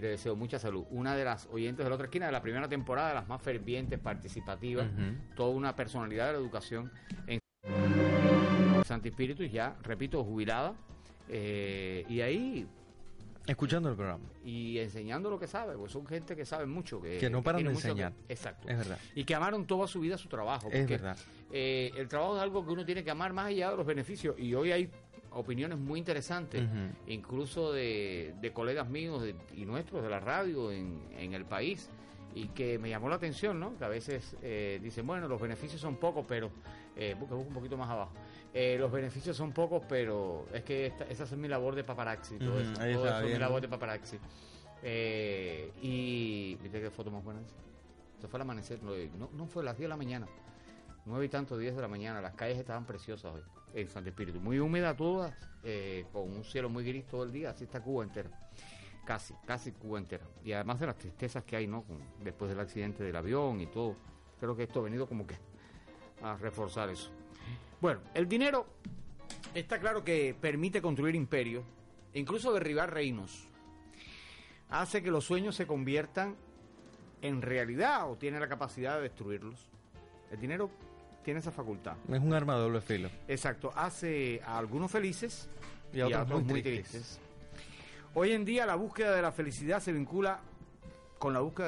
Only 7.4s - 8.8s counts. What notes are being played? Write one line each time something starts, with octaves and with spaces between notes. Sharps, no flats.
G2 D#3 F#3 C5
D5
F#2 C#3 F#3 D5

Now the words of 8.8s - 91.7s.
Santo Espíritu, y ya, repito, jubilada. Eh, y ahí, escuchando el programa y enseñando lo que sabe, pues son gente que sabe mucho. Que, Que no paran de que- enseñar. exacto. Es verdad. Y que amaron toda su vida su trabajo. Es porque, verdad. eh, el trabajo es algo que uno tiene que amar más allá de los beneficios. Y hoy hay opiniones muy interesantes, incluso de, de colegas míos de- y nuestros de la radio en, en el país. Y que me llamó la atención, ¿no? Que a veces eh, dicen, bueno, los beneficios son pocos, pero. Eh, busca, busca un poquito más abajo. Eh, los beneficios son pocos, pero es que esta- esa es mi labor de paparazzi. Todo Ujú, eso, todo eso es mi labor de paparazzi. Eh, y. ¿Viste qué foto más buena es? Esto fue el amanecer, no, no, no fue las 10 de la mañana. 9 y tanto, 10 de la mañana. Las calles estaban preciosas hoy en Santo Espíritu. Muy húmedas todas, eh, con un cielo muy gris todo el día. Así está Cuba entera. Casi, casi Cuba entera. Y además de las tristezas que hay, ¿no? Con- después del accidente del avión y todo. Creo que esto ha venido como que a reforzar eso. Bueno, el dinero está claro que permite construir imperios, e incluso derribar reinos. Hace que los sueños se conviertan en realidad o tiene la capacidad de destruirlos. El dinero tiene esa facultad. es un arma de doble filo Exacto, hace a algunos felices Y a otros muy tristes. Hoy en día la búsqueda de la felicidad se vincula con la búsqueda